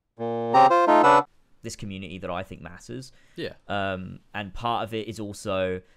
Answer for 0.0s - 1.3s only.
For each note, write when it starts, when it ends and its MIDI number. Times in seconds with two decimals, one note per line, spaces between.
0.19 0.54 46
0.54 0.67 49
0.54 0.67 60
0.54 0.67 67
0.54 0.67 82
0.70 0.85 65
0.70 0.85 72
0.87 1.02 57
0.87 1.02 63
0.87 1.02 65
1.03 1.19 49
1.03 1.19 62
1.03 1.19 71
1.03 1.19 78
1.03 1.19 88